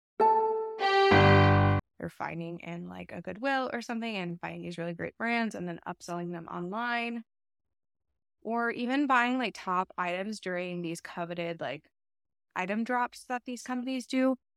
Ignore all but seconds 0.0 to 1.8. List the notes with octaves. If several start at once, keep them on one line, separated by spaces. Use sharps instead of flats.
A4 A5
G4
G1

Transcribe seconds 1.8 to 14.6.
they're finding in like a Goodwill or something and finding these really great brands and then upselling them online. Or even buying like top items during these coveted like item drops that these companies do